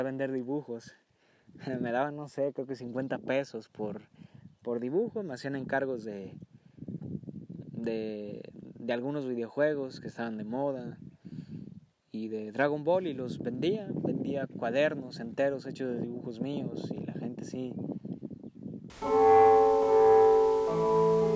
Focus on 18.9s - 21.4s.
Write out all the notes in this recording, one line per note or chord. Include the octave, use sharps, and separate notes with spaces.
C4 C#4 A4
G4 A4 B4
E3 A3
G#4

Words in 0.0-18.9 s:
a vender dibujos. me daban, no sé, creo que 50 pesos por, por dibujo. Me hacían encargos de, de, de algunos videojuegos que estaban de moda y de Dragon Ball y los vendía. Vendía cuadernos enteros hechos de dibujos míos y la gente sí